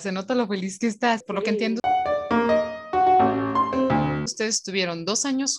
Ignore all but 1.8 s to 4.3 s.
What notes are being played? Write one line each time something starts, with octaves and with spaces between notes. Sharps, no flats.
F#5
D5
A#3
D#5
F#4
F#4
A1
C6
C4
D2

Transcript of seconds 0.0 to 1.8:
se nota lo feliz que estás. Por lo que entiendo,